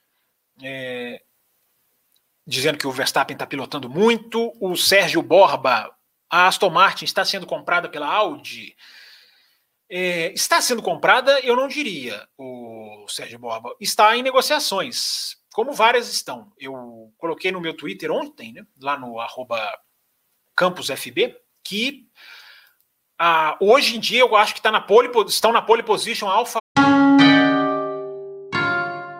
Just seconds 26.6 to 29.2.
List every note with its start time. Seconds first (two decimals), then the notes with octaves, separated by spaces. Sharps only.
26.76 C#4
27.19 G4 D5 D#5 F#5 G5
28.52 F4 C#5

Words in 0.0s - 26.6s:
É, dizendo que o Verstappen está pilotando muito. O Sérgio Borba, a Aston Martin está sendo comprada pela Audi. É, está sendo comprada, eu não diria, o Sérgio Borba. Está em negociações, como várias estão. Eu coloquei no meu Twitter ontem, né, lá no arroba campusfb, que ah, hoje em dia eu acho que tá na pole, estão na pole position Alfa